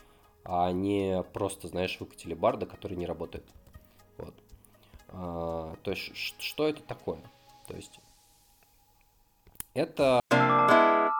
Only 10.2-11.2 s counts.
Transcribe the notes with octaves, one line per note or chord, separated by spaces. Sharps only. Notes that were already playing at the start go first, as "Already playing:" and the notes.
C3 F3 A#3 D4 F6
E6
D6
A5
G#3 B3 E4